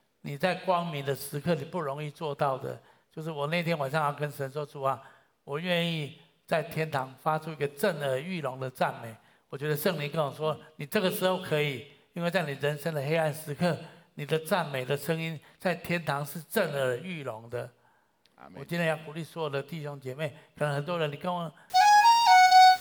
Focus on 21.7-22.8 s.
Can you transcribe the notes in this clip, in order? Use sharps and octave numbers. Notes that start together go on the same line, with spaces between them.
F#5
G#5
A#5
F#5
F#5